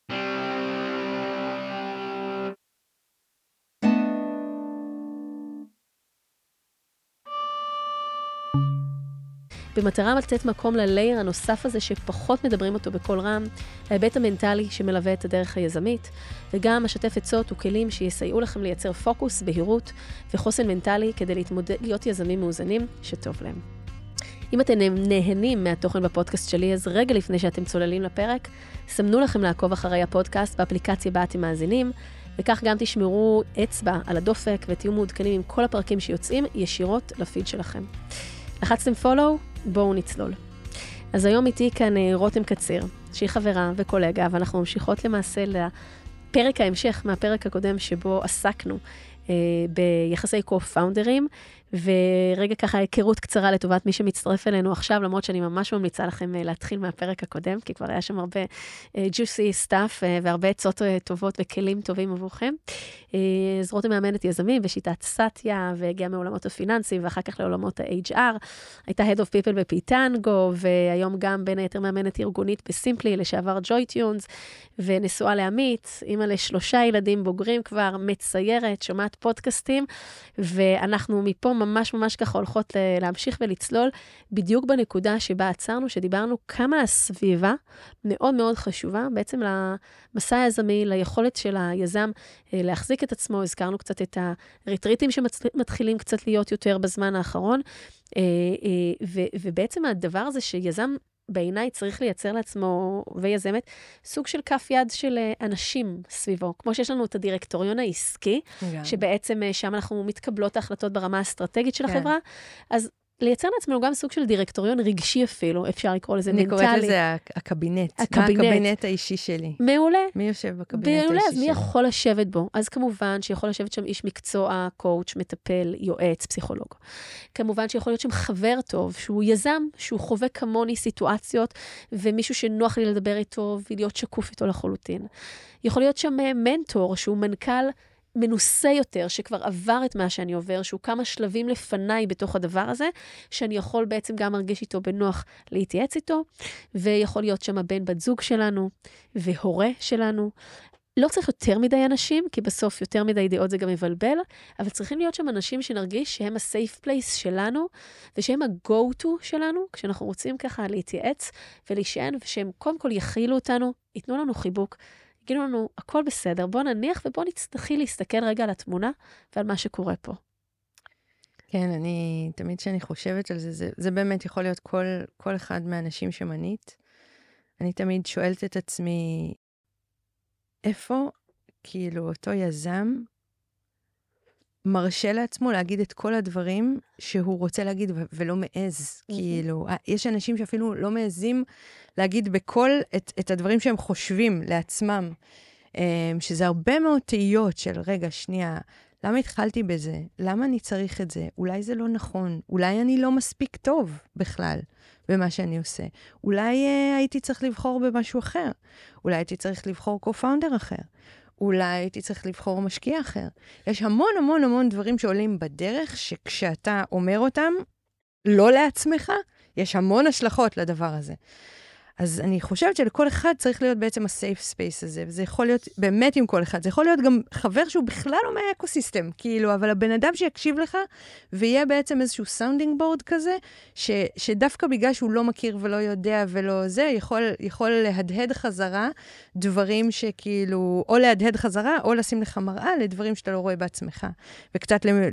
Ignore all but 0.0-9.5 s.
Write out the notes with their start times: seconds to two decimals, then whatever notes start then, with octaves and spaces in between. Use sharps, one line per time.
0.10 G3 C4
3.82 A3 B3 D4 B4 D#5 A5
7.28 D5
8.54 C#3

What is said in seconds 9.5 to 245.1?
במטרה לתת מקום ללייר הנוסף הזה שפחות מדברים אותו בקול רם, ההיבט המנטלי שמלווה את הדרך היזמית, וגם אשתף עצות וכלים שיסייעו לכם לייצר פוקוס, בהירות וחוסן מנטלי כדי להתמודד, להיות יזמים מאוזנים שטוב להם. אם אתם נהנים מהתוכן בפודקאסט שלי, אז רגע לפני שאתם צוללים לפרק, סמנו לכם לעקוב אחרי הפודקאסט באפליקציה בה אתם מאזינים, וכך גם תשמרו אצבע על הדופק ותהיו מעודכנים עם כל הפרקים שיוצאים ישירות לפיד שלכם. לחצתם פולו? בואו נצלול. אז היום איתי כאן אה, רותם קציר, שהיא חברה וקולגה, ואנחנו ממשיכות למעשה לפרק ההמשך מהפרק הקודם שבו עסקנו אה, ביחסי קו-פאונדרים, ורגע ככה היכרות קצרה לטובת מי שמצטרף אלינו עכשיו, למרות שאני ממש ממליצה לכם אה, להתחיל מהפרק הקודם, כי כבר היה שם הרבה juicy אה, stuff אה, והרבה עצות טובות וכלים טובים עבורכם. אז רותם מאמנת יזמים בשיטת סאטיה, והגיעה מעולמות הפיננסים ואחר כך לעולמות ה-HR. הייתה Head of People בפיטנגו, והיום גם בין היתר מאמנת ארגונית בסימפלי, לשעבר ג'וי טיונס, ונשואה לעמית, אימא לשלושה ילדים בוגרים כבר, מציירת, שומעת פודקאסטים, ואנחנו מפה ממש ממש ככה הולכות להמשיך ולצלול בדיוק בנקודה שבה עצרנו, שדיברנו כמה הסביבה מאוד מאוד חשובה בעצם למסע היזמי, ליכולת של היזם אה, להחזיק את עצמו. הזכרנו קצת את הריטריטים שמתחילים קצת להיות יותר בזמן האחרון, אה, אה, ובעצם הדבר הזה שיזם בעיניי צריך לייצר לעצמו, ויזמת, סוג של כף יד של אה, אנשים סביבו. כמו שיש לנו את הדירקטוריון העסקי, yeah. שבעצם אה, שם אנחנו מתקבלות ההחלטות ברמה האסטרטגית של yeah. כן. החברה, אז לייצר לעצמנו גם סוג של דירקטוריון רגשי אפילו, אפשר לקרוא לזה מנטלי. אני קוראת לזה הקבינט. הקבינט. מה הקבינט האישי שלי. מעולה. מי יושב בקבינט האישי שלי? מעולה, אז מי יכול לשבת בו? אז כמובן שיכול לשבת שם איש מקצוע, קואוץ', מטפל, יועץ, פסיכולוג. כמובן שיכול להיות שם חבר טוב, שהוא יזם, שהוא חווה כמוני סיטואציות, ומישהו שנוח לי לדבר איתו ולהיות שקוף איתו לחלוטין. יכול להיות שם אה, מנטור, שהוא מנכ"ל מנוסה יותר, שכבר עבר את מה שאני עובר, שהוא כמה שלבים לפניי בתוך הדבר הזה, שאני יכול בעצם גם להרגיש איתו בנוח להתייעץ איתו, ויכול להיות שם הבן בת זוג שלנו, והורה שלנו. לא צריך יותר מדי אנשים, כי בסוף יותר מדי דעות זה גם מבלבל, אבל צריכים להיות שם אנשים שנרגיש שהם ה-safe place שלנו, ושהם ה-go-to שלנו, כשאנחנו רוצים ככה להתייעץ ולהישען, ושהם קודם כל יכילו אותנו, ייתנו לנו חיבוק, יגידו לנו, הכל בסדר, בוא נניח ובוא נתחיל להסתכל רגע על התמונה ועל מה שקורה פה. כן, אני, תמיד כשאני חושבת על זה, זה, זה באמת יכול להיות כל, כל אחד מהאנשים שמנית. אני תמיד שואלת את עצמי, איפה, כאילו, אותו יזם מרשה לעצמו להגיד את כל הדברים שהוא רוצה להגיד ולא מעז. כאילו, יש אנשים שאפילו לא מעזים להגיד בקול את, את הדברים שהם חושבים לעצמם, אמ, שזה הרבה מאוד תהיות של, רגע, שנייה, למה התחלתי בזה? למה אני צריך את זה? אולי זה לא נכון, אולי אני לא מספיק טוב בכלל במה שאני עושה. אולי uh, הייתי צריך לבחור במשהו אחר. אולי הייתי צריך לבחור co-founder אחר. אולי הייתי צריך לבחור משקיע אחר. יש המון המון המון דברים שעולים בדרך, שכשאתה אומר אותם, לא לעצמך, יש המון השלכות לדבר הזה. אז אני חושבת שלכל אחד צריך להיות בעצם ה-safe space הזה, וזה יכול להיות באמת עם כל אחד. זה יכול להיות גם חבר שהוא בכלל לא מהאקוסיסטם, כאילו, אבל הבן אדם שיקשיב לך, ויהיה בעצם איזשהו sounding board כזה, ש, שדווקא בגלל שהוא לא מכיר ולא יודע ולא זה, יכול, יכול להדהד חזרה דברים שכאילו, או להדהד חזרה, או לשים לך מראה לדברים שאתה לא רואה בעצמך, וקצת